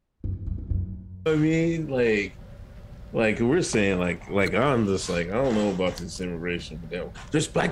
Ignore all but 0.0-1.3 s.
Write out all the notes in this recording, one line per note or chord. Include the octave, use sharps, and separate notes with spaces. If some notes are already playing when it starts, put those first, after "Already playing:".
F#2
F#2
F2
F#2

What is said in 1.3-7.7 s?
what I mean? Like, Like we're saying, like like I'm just like I don't know about this immigration, but there's black